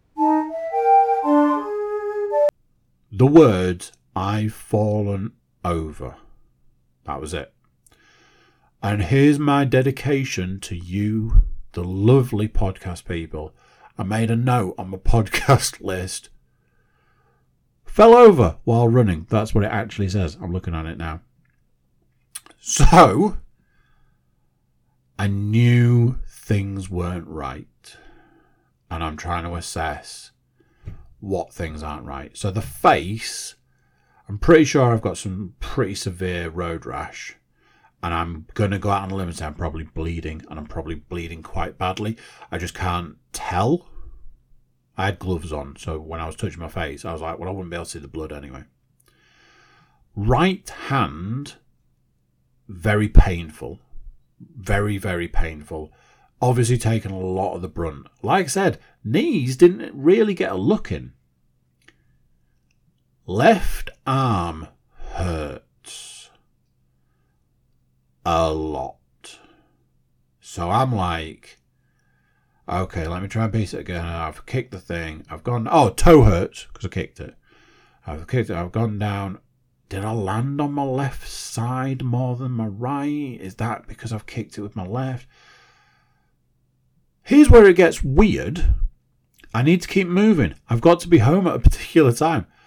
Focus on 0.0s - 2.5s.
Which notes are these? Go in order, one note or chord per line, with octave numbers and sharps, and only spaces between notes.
D#4 A5
E5
A#4 G5
D4 D5 A5 C6
G#4
D5 A5